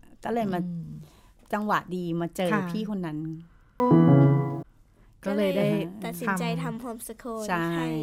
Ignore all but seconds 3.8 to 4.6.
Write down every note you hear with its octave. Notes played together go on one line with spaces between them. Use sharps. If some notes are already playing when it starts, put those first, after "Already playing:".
Already playing: B3 B5
E3
C#3